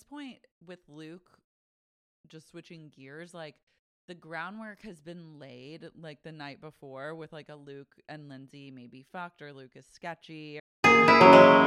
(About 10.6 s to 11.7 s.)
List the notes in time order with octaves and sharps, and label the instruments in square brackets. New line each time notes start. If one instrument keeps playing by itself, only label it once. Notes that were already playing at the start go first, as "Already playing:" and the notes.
[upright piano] A#3 [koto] G#4
[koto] E4
[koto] F#3 [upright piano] C#4 F#4 C#5
[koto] G#3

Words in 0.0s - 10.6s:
point with Luke just switching gears like the groundwork has been laid like the night before with like a Luke and Lindsay maybe fucked or Luke is sketchy